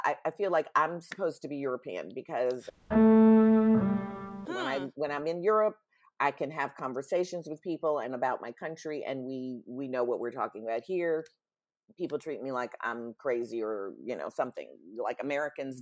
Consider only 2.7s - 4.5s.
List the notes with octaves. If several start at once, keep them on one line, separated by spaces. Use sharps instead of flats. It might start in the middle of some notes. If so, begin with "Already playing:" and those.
A3
G3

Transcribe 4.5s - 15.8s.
when I Huh. when I'm in Europe, I can have conversations with people and about my country, and we we know what we're talking about here. People treat me like I'm crazy or you know something. Like Americans